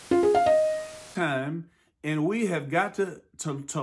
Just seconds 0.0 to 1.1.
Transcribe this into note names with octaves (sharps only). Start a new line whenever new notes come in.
F4
G#4
F5
D#5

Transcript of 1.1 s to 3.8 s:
time and we have got to, to, to